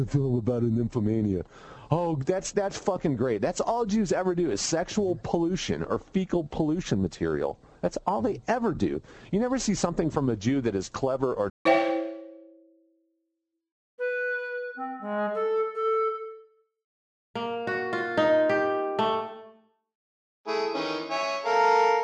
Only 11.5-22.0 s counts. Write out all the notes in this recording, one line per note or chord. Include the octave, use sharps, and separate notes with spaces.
E4 C5 C#5 E5 G5
B4
C4
G#3
A4
A4
A#3
F#4
F4
D#4
G4
A3
A3 E4 G#4
D#3 E3 C#4
C#5 E5 G#5
A4 A#4 F5